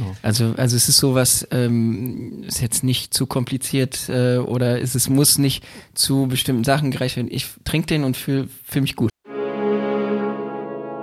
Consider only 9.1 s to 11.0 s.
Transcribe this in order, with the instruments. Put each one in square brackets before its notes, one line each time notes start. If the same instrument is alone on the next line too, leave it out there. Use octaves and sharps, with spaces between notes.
[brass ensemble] C#2 C#3 E3 A3 C#4 [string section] G#3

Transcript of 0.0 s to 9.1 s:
Also, also es ist sowas, ähm, ist jetzt nicht zu kompliziert äh, oder ist, es muss nicht zu bestimmten Sachen gereicht werden. Ich trinke den und fühle fühl mich gut.